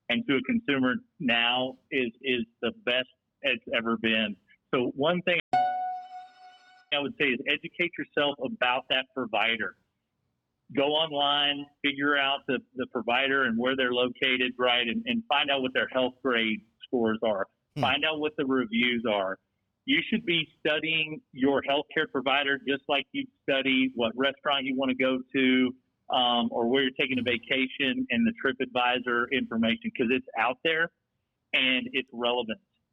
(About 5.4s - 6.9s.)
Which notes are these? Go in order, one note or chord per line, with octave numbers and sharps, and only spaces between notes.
F#5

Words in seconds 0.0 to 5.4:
and to a consumer now is is the best it's ever been. So one thing